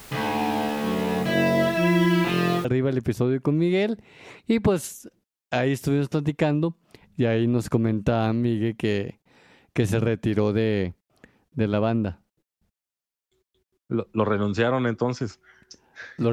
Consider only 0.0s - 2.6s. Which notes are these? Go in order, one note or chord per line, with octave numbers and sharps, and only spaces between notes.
D2 G#2
F#2
F#1 E4
F3
F1 F3